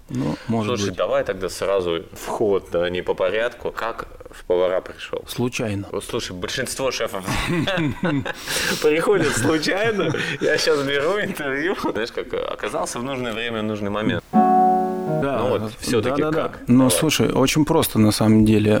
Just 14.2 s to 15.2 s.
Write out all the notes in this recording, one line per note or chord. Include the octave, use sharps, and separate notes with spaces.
F#3 A3 C#4 F#4
D#3